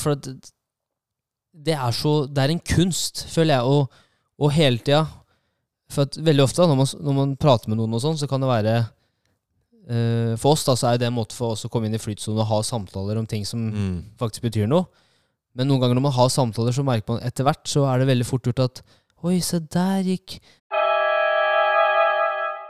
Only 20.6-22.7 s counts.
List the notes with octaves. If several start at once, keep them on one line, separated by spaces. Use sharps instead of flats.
G4 D#5 E5 G#5